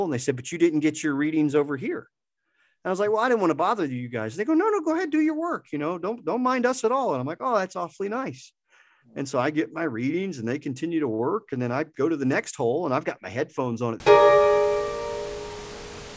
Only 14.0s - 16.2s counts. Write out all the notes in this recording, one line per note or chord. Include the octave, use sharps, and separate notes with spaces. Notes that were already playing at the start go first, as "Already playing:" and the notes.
G#4 A#4 D5